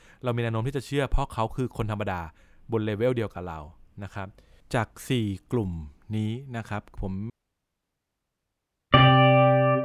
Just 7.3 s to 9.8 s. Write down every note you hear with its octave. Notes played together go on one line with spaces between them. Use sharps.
C3 G4 D5